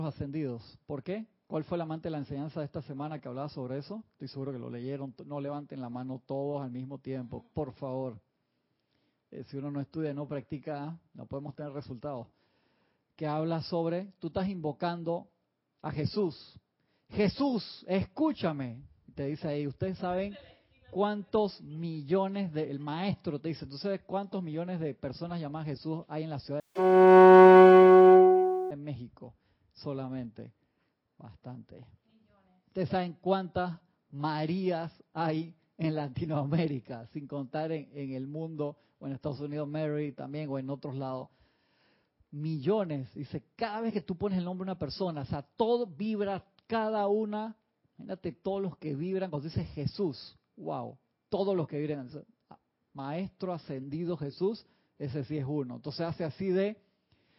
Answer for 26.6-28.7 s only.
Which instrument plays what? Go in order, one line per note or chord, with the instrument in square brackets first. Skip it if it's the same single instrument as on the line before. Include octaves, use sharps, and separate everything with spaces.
[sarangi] F#3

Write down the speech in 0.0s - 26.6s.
ascendidos. ¿Por qué? ¿Cuál fue el amante de la enseñanza de esta semana que hablaba sobre eso? Estoy seguro que lo leyeron. No levanten la mano todos al mismo tiempo, por favor. Eh, si uno no estudia, no practica, no podemos tener resultados. Que habla sobre, tú estás invocando a Jesús. Jesús, escúchame. Te dice ahí, ustedes saben cuántos millones de, el maestro te dice, tú sabes cuántos millones de personas llamadas Jesús hay en la Ciudad